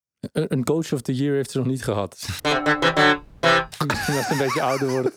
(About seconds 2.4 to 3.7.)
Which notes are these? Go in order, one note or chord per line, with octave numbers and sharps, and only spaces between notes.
D3
C3
D3
C3 E3
D3 F#3
C3 E3